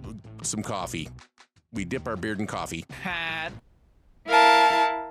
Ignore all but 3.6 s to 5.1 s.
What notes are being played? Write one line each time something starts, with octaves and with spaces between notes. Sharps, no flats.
E4 A#4 F5 A5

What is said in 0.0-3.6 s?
some coffee. We dip our beard in coffee. Ha,